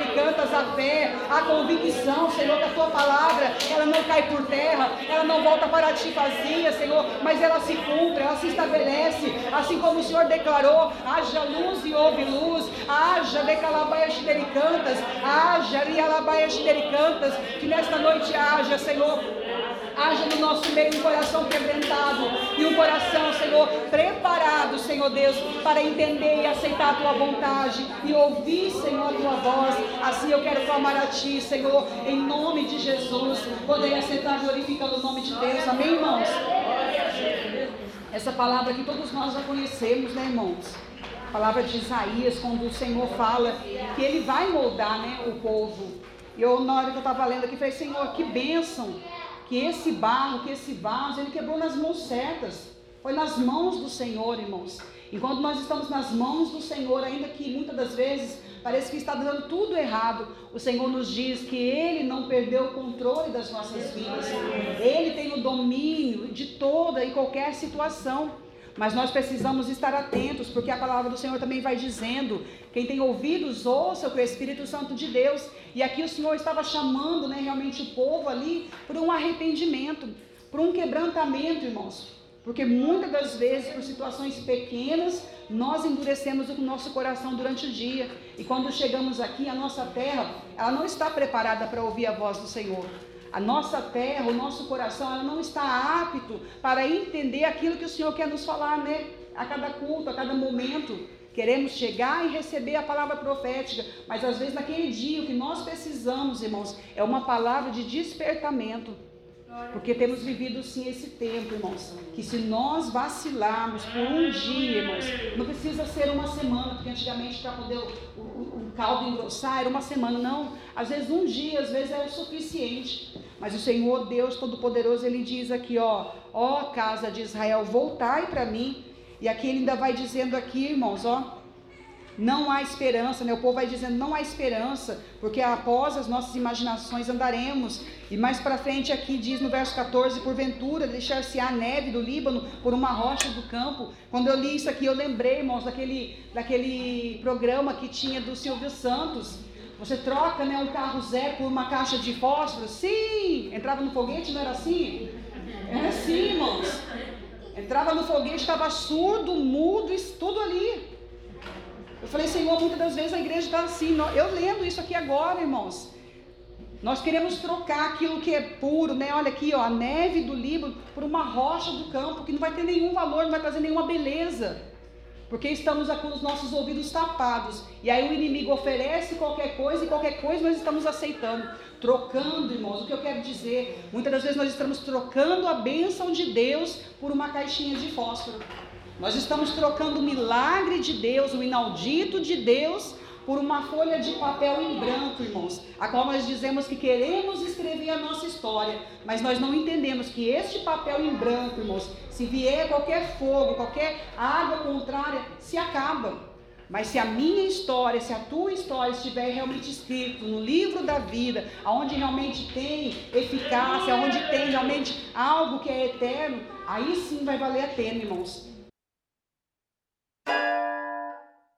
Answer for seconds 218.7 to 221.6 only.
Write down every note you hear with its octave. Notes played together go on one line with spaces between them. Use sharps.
D4 B4 F5 G#5